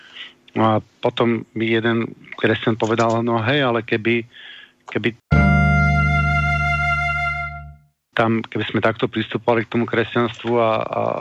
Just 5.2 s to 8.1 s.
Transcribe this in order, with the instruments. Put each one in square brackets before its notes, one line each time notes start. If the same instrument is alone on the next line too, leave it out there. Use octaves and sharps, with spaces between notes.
[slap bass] D2 G3 [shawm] F5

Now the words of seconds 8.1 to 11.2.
tam, keby sme takto pristupovali k tomu kresťanstvu a, a,